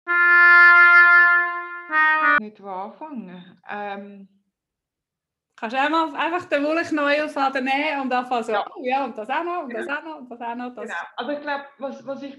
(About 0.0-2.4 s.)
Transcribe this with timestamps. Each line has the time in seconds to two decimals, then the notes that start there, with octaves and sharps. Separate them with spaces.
0.09 F4
1.92 D#4
2.23 D4